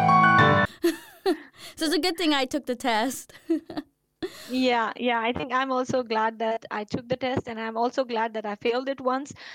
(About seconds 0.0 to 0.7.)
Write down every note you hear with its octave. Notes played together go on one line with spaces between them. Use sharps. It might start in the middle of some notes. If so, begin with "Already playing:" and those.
Already playing: A2 E3 F#5 G5
C#6
F#6
G2 D3 A6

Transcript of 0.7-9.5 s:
so it's a good thing I took the test. yeah yeah i think i'm also glad that i took the test and i'm also glad that i failed it once